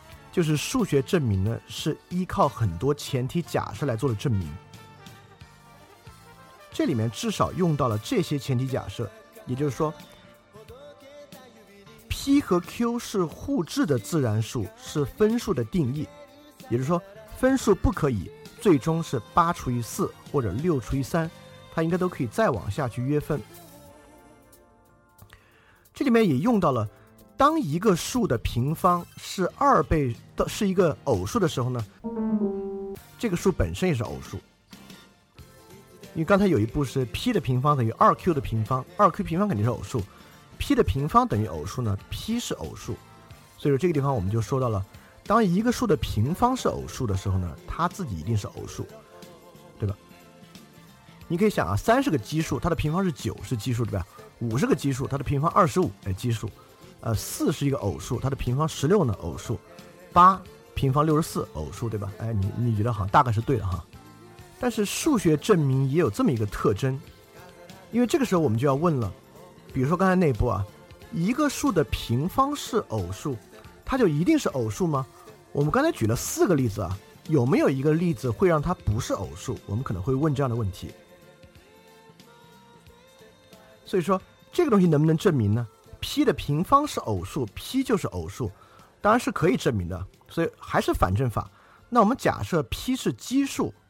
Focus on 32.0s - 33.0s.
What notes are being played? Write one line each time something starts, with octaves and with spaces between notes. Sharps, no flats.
A#3
A3
G#3
G3